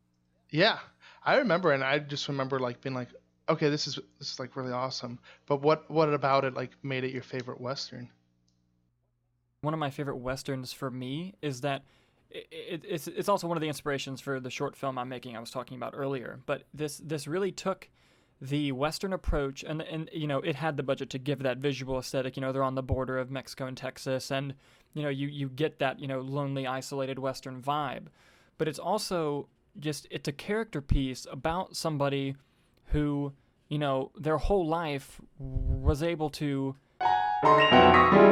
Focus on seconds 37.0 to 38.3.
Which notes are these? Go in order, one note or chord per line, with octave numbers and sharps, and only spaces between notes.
F#5 G#5 A#5
D3 D#4 A4 A#5 C6
A#6 E7 F7
B1 F2 B3 E5 F#5 G5
C#6 D#6 E6 A#6 B6
G3 G#3 D4 E4 F4 G#4